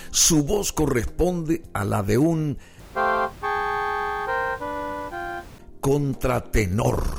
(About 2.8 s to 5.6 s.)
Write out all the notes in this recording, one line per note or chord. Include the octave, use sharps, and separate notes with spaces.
A3 G4 C5 F5 G5
G#4 G5 A5 C#6
A#4 C5 G5
D4 B4
F4 G5